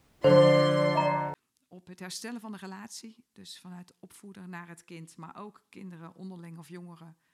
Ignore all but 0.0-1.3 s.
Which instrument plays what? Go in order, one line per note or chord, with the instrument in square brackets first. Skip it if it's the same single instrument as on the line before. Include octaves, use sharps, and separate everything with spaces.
[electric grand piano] D3 [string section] F3 C6 [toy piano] C5 [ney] D5
[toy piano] D#5 A#5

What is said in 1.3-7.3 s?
Op het herstellen van de relatie, dus vanuit de opvoeder naar het kind, maar ook kinderen onderling of jongeren